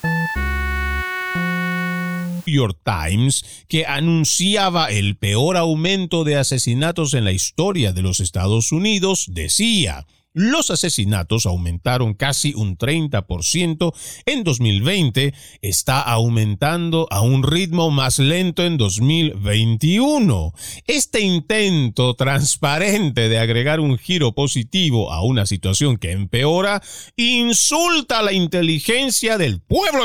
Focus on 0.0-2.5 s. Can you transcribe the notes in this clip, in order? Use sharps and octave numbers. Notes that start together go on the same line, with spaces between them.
E3 A5
C#2 F#4
F3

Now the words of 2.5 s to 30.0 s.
York Times, que anunciaba el peor aumento de asesinatos en la historia de los Estados Unidos, decía, los asesinatos aumentaron casi un 30% en 2020, está aumentando a un ritmo más lento en 2021. Este intento transparente de agregar un giro positivo a una situación que empeora insulta la inteligencia del pueblo